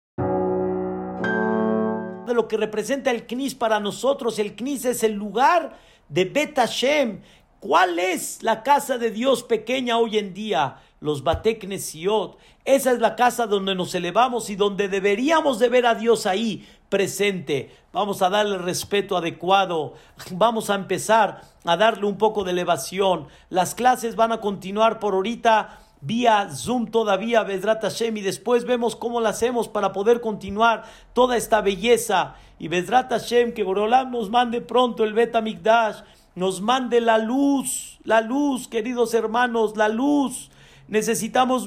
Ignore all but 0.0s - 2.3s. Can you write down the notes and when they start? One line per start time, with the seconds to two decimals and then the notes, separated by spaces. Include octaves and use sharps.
0.18 B1 F#2 B2
1.20 A2 F#3 G6